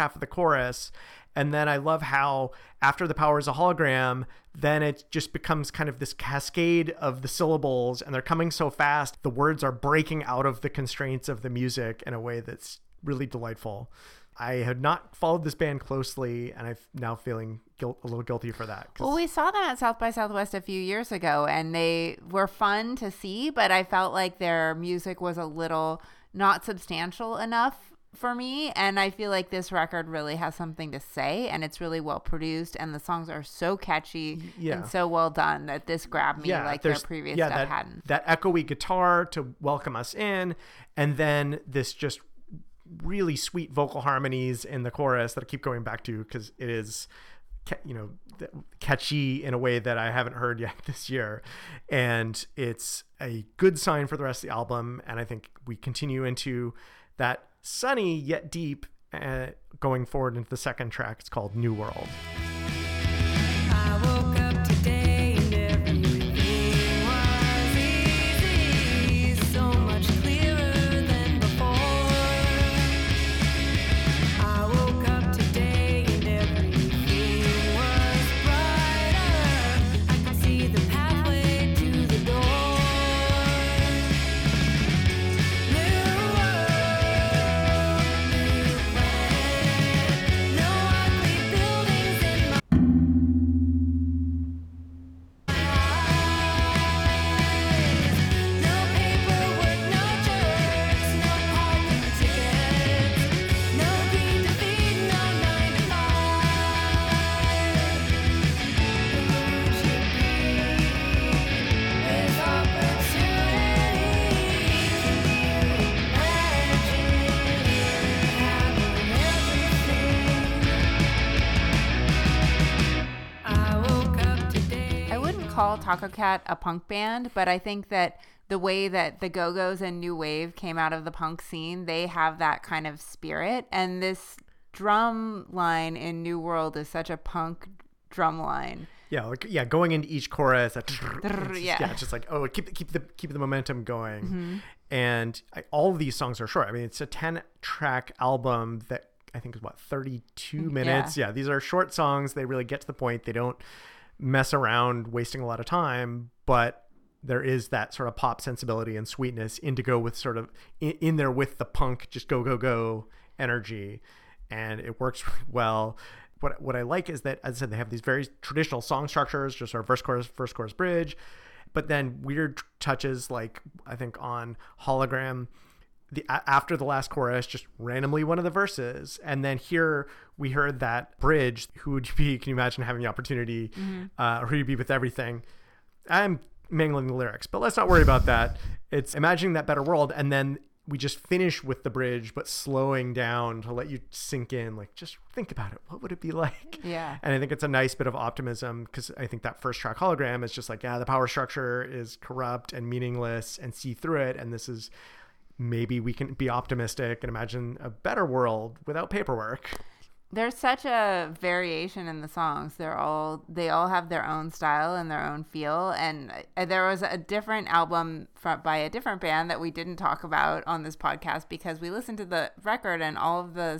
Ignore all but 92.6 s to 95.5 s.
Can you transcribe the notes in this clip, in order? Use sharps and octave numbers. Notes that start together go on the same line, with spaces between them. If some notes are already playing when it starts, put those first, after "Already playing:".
E2 C4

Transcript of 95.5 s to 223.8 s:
Tacocat a punk band, but I think that the way that the Go Go's and New Wave came out of the punk scene, they have that kind of spirit. And this drum line in New World is such a punk drum line. Yeah, like yeah, going into each chorus, that, it's just- yeah. yeah, it's just like oh, keep keep the keep the momentum going. Mm-hmm. And I, all of these songs are short. I mean, it's a ten track album that I think is what thirty two minutes. Yeah. these are short songs. They really get to the point. They don't mess around, wasting a lot of time. But there is that sort of pop sensibility and sweetness. Indigo with sort of in, in there with the punk, just go go go energy, and it works well what what I like is that as I said they have these very traditional song structures, just our verse chorus, first chorus, bridge, but then weird touches like I think on hologram. The, after the last chorus, just randomly one of the verses, and then here we heard that bridge. Who would you be? Can you imagine having the opportunity? Uh, who you be with everything? I'm mangling the lyrics, but let's not worry about that. It's imagining that better world, and then we just finish with the bridge, but slowing down to let you sink in. Like, just think about it. What would it be like? Yeah. And I think it's a nice bit of optimism because I think that first track hologram is just like, yeah, the power structure is corrupt and meaningless and see through it. And this is maybe we can be optimistic and imagine a better world without paperwork. There's such a variation in the songs. They're all they all have their own style and their own feel. And uh, there was a different album from, by a different band that we didn't talk about on this podcast because we listened to the record and all of the